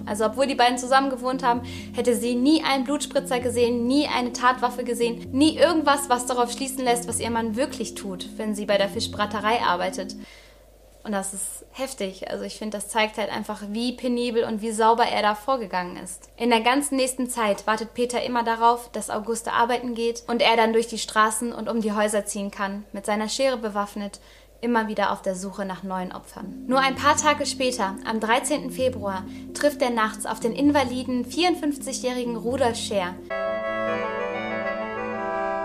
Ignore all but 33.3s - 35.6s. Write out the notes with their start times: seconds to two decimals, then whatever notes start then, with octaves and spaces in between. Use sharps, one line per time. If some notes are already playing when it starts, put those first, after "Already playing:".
Already playing: G3 C#5 E5
33.45 A2
33.65 A2
33.86 G3 B4 D5
34.02 A4 C#5
34.07 G3
34.18 B4 D5
34.29 A2 D5 F#5
34.49 G3 C#5 E5
34.64 C#5 E5
34.71 A2
34.80 A4 C#5
34.91 A2 G4 B4
35.12 G3 E4 G4
35.33 G3